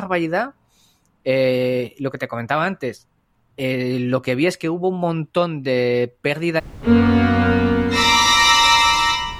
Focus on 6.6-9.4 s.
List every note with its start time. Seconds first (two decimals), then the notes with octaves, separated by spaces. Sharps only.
6.82 F#2 A#3 B3
7.92 A#5 B5 D6 E6 A#6 C7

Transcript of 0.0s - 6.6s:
barbaridad, eh, lo que te comentaba antes, eh, lo que vi es que hubo un montón de pérdida